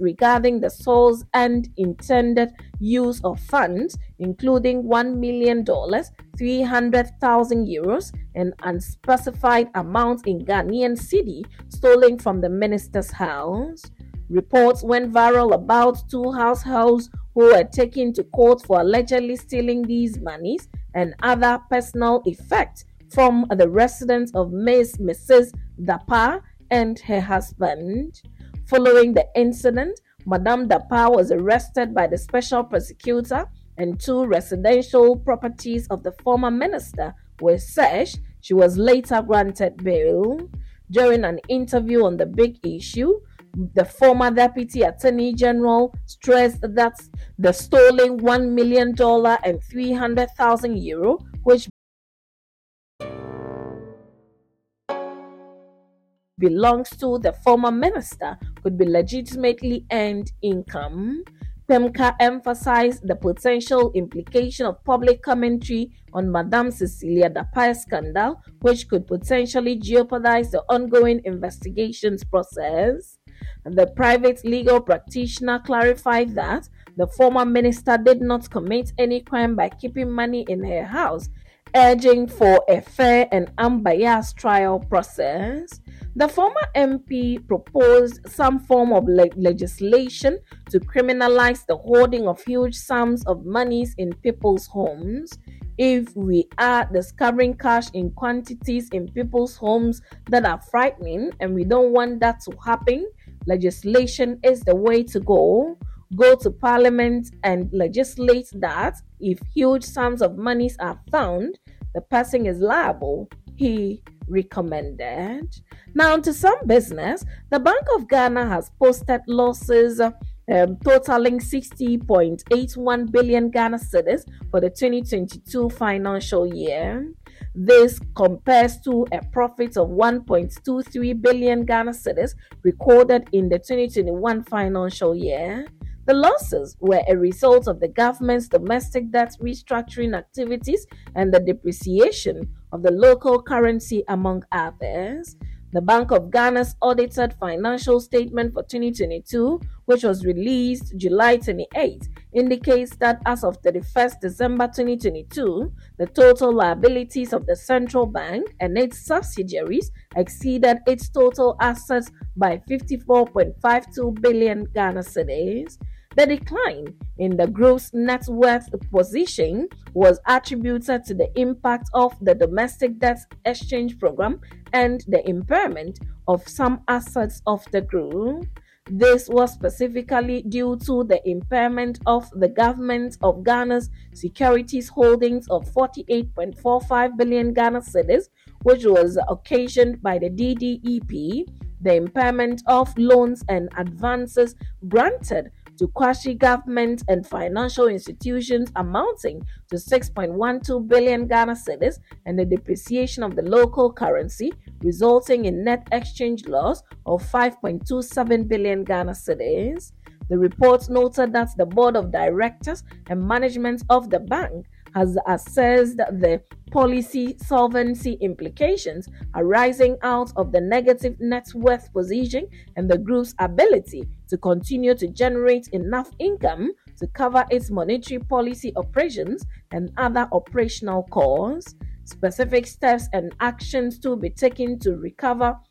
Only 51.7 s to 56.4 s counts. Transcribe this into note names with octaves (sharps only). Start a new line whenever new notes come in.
C2 A2 C#5 D5
F#3 C#4